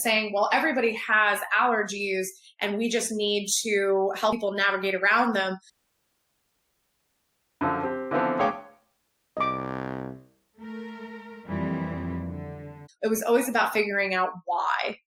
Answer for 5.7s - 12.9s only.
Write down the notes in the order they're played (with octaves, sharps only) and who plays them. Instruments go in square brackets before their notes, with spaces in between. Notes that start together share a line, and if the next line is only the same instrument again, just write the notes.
[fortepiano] F#2 D3 F3
C4 G4
D3 E3 F3 B3 C4
D2 G#4 C#5 F5 G5 D6
[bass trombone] C2 [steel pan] D#5 D6
[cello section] A3 A#4
F2 A#2 E3 F#3 G3 C4
D3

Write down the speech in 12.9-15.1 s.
It was always about figuring out why.